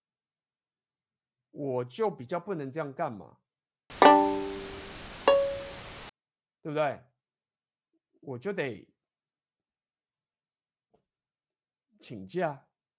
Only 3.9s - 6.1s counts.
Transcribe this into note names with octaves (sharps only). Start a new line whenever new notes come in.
G3 D4
C#5